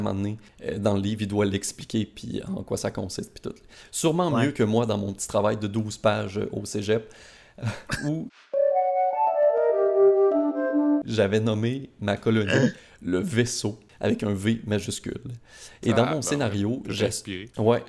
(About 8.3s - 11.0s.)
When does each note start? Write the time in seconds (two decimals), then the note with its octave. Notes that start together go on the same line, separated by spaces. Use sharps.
8.54 C#5 D5
8.73 F#5
8.93 F#5
9.13 D5 A5
9.27 D5 E5
9.43 E5
9.52 A#4
9.57 D#5
9.72 G4
9.92 G4
10.13 G4
10.31 D4 E5
10.52 C5
10.72 D4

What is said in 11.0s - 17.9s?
j'avais nommé ma colonie le vaisseau. Avec un V majuscule. Et dans Ah, mon bah, scénario. Ouais,